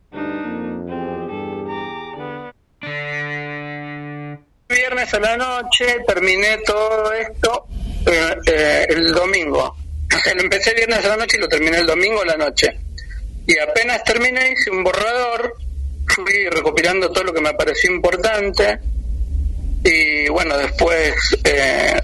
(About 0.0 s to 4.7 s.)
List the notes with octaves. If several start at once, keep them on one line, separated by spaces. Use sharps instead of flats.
D2 G2 D4 D#4
F2 A#3
E2 C4 G4 G#4
G2 A4
A#5 D6
D3 B3 D5
D3 D4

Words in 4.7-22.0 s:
viernes a la noche, terminé todo esto eh, eh, el domingo. O sea, lo empecé viernes a la noche y lo terminé el domingo a la noche. Y apenas terminé, hice un borrador, fui recopilando todo lo que me pareció importante y bueno, después eh,